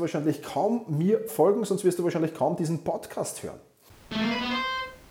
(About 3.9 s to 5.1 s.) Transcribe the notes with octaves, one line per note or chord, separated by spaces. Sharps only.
A3
A#3
B4
B3
C5